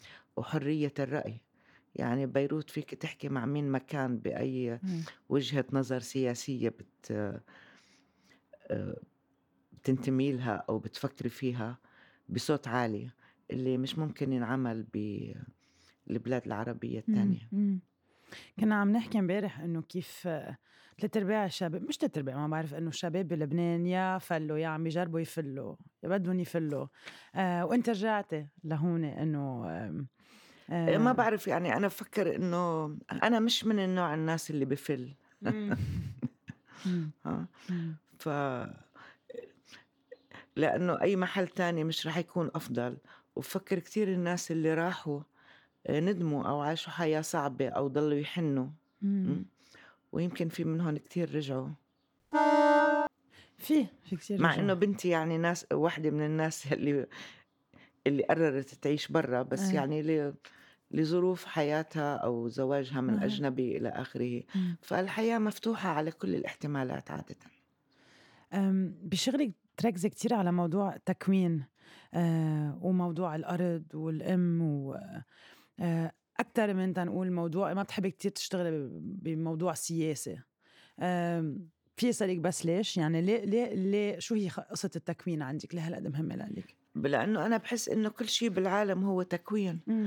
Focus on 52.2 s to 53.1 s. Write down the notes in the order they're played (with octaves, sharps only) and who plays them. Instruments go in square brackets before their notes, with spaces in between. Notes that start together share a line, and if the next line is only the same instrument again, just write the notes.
[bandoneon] D4 D#4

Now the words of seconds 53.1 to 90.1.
في في كثير مع. إنه بنتي يعني ناس واحدة من الناس اللي اللي قررت تعيش برا بس آه. يعني. لظروف حياتها أو زواجها من. أجنبي إلى آخره مم. فالحياة مفتوحة على كل الاحتمالات عادة أم، بشغلك تركزي كتير على موضوع التكوين آه وموضوع الأرض والأم و آه أكتر من تنقول موضوع ما بتحبي كتير تشتغلي بموضوع سياسي في أسألك بس ليش؟ يعني ليه ليه ليه شو هي قصة التكوين عندك؟ ليه هالقد مهمة لك؟ لأنه أنا بحس إنه كل شيء بالعالم هو تكوين.